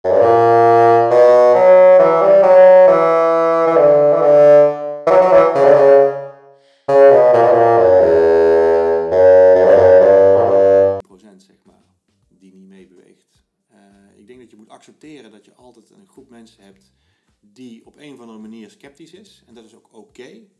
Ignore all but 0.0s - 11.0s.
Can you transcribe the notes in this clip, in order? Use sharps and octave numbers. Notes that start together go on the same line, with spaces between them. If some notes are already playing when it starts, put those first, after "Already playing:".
F#2
G2
A#2
B2
F#3
E3
G3
F#3
E3
E3
D3
E3
D3
E3
F#3
F#3
E3
C#3
D3
C#3
C#3
B2
A#2
B2
A#2
F#2
E2
F#2
F#2
G2
F#2
G2
A#2
G2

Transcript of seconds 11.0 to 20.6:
zeg maar, die niet meebeweegt. Uh, ik denk dat je moet accepteren dat je altijd een groep mensen hebt die op een of andere manier sceptisch is. En dat is ook oké.